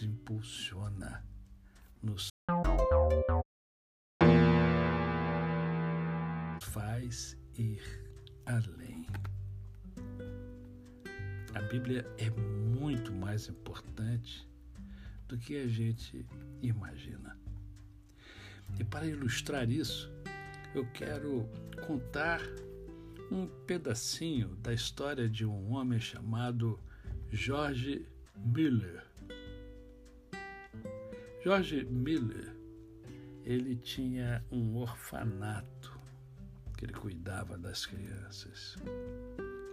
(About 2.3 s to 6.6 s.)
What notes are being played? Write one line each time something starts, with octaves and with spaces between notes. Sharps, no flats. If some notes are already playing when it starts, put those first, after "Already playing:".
F3
F#1 D#4 E4
C5
D#2
D5
E2
E2 A#2